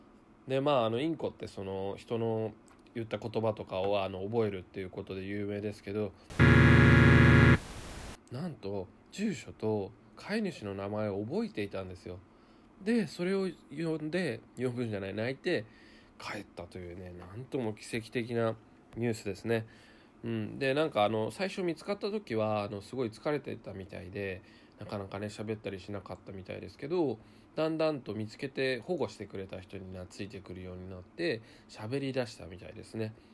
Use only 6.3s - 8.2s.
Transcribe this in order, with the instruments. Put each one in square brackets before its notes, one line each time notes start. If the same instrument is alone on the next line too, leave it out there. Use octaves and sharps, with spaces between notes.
[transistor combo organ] E2 A#2 C#3